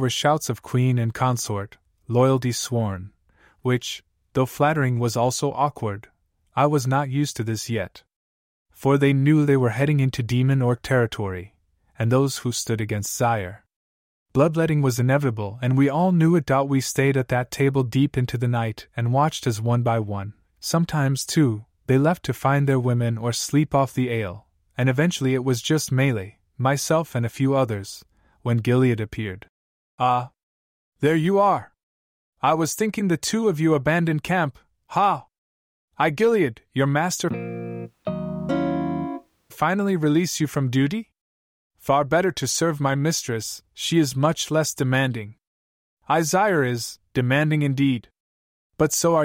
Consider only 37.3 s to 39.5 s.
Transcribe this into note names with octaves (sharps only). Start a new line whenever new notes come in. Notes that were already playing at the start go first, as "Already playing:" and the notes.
A#2 F3 A#3
D#2 F#3 D#5
C#4 E4 F4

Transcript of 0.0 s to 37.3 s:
were shouts of queen and consort, loyalty sworn, which, though flattering, was also awkward. I was not used to this yet. For they knew they were heading into demon orc territory, and those who stood against Zaire. Bloodletting was inevitable, and we all knew it. Doubt we stayed at that table deep into the night and watched as one by one, sometimes two, they left to find their women or sleep off the ale, and eventually it was just Melee, myself, and a few others, when Gilead appeared. Ah! There you are! I was thinking the two of you abandoned camp, ha! I, Gilead, your master,